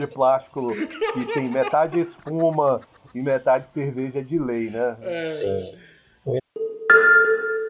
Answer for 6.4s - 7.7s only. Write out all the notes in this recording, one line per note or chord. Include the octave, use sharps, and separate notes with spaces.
A4
A4 F6 A6
A4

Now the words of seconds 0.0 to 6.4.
de plástico que tem metade espuma e metade cerveja de lei, né? É, Sim. We